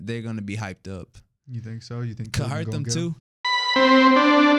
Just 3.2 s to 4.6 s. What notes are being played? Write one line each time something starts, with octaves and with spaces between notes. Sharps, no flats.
B5
C4
D4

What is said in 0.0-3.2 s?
They're gonna be hyped up. You think so? You think Could hurt gonna them too.